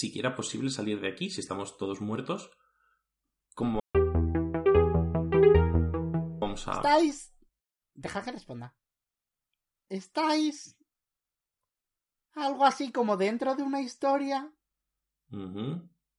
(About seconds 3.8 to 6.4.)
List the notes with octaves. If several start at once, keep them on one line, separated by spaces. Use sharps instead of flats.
E2 G4
E2
E3
E3
G4
E2 G#4
E2
E3
E3 G4
G#4
E2 A#4
E2
E3
E3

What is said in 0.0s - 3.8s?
siquiera posible salir de aquí si estamos todos muertos? ¿Cómo